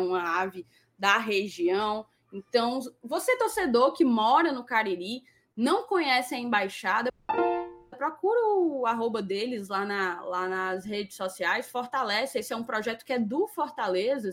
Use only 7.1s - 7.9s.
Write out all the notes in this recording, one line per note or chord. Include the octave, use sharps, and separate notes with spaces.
F4 A#4 A5